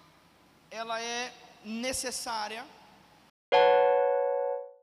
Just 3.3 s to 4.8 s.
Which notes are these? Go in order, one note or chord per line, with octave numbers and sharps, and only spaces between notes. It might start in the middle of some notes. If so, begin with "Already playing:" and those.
B4 C#5 F#5 A5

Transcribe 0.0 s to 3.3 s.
ela é necessária